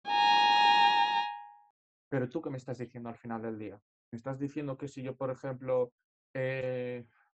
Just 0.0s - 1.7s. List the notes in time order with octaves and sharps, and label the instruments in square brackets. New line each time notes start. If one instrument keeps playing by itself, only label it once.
[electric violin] G#5 A#5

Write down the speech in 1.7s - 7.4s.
Pero tú, ¿qué me estás diciendo al final del día? Me estás diciendo que si yo, por ejemplo, qué